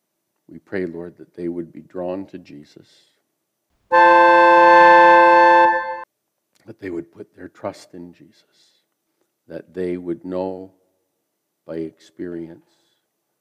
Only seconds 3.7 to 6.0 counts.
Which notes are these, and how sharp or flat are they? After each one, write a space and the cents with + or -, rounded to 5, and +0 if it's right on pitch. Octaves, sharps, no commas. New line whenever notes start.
F4 -45 C5 -5 A5 +0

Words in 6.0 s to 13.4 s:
that they would put their trust in Jesus, that they would know by experience